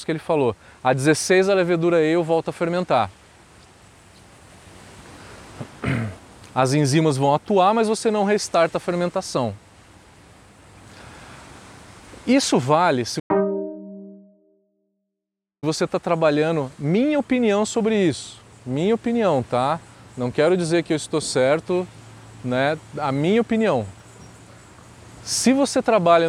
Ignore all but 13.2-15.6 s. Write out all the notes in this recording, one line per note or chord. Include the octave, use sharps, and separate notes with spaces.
G3 D#4